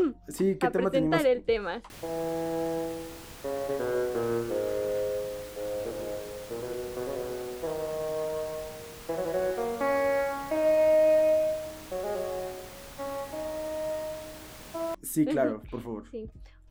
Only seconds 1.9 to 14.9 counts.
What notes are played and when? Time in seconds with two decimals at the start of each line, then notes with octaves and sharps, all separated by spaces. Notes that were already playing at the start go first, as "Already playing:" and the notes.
2.03 E3
3.44 C#3
3.69 C#3
3.79 B2
4.14 A#2
4.50 G#2
5.56 G#2
5.85 A#2
5.92 G#2
6.50 A#2
6.62 B2
6.97 B2
7.07 C#3
7.15 B2
7.63 E3
7.67 D#3
9.09 E3
9.17 F#3
9.25 E3
9.33 F#3
9.57 A#3
9.81 C#4
10.51 D#4
11.91 F#3
12.04 G#3
12.16 F#3
12.98 C#4
13.33 D#4
14.74 E4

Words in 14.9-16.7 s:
Sí, claro, por favor. Sí.